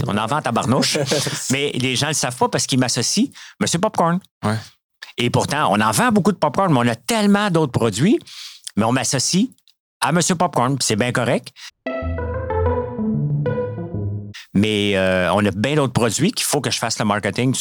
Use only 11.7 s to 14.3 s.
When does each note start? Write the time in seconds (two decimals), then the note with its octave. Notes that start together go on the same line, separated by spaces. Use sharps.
11.86 C4 E5
12.02 E2
12.18 A2 B4
12.34 A2 C5
12.50 F2 A4
12.66 B3 B4
12.82 B2
12.99 A3
13.14 D3
13.30 D3
13.46 A2 B4
13.63 A2
13.78 F3
13.94 G#2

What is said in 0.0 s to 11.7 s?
on en vend à barnouche. mais les gens ne le savent pas parce qu'ils m'associent Monsieur Popcorn. Et pourtant, on en vend beaucoup de popcorn, mais on a tellement d'autres produits, mais on m'associe à Monsieur Popcorn, c'est bien correct,